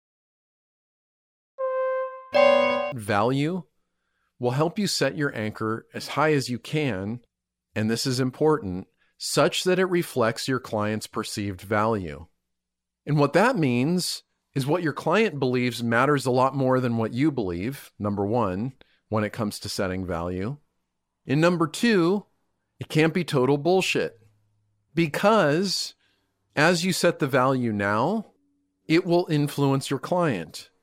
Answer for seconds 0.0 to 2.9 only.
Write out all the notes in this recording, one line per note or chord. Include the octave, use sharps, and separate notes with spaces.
C5
B3 C#5 D5 G5 C6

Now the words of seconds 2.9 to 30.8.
value will help you set your anchor as high as you can. And this is important such that it reflects your client's perceived value. And what that means is what your client believes matters a lot more than what you believe, number one, when it comes to setting value. And number two, it can't be total bullshit because as you set the value now, it will influence your client.